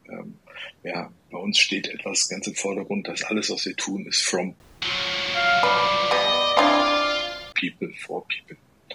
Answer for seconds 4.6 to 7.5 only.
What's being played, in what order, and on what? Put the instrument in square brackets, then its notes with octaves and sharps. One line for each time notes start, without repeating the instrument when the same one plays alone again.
[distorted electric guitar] F3 F#3
[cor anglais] F5
[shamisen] B4 [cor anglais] D5
[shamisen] G3 B3 [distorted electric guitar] D#5
[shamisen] C4 D4 E4 [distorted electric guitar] F4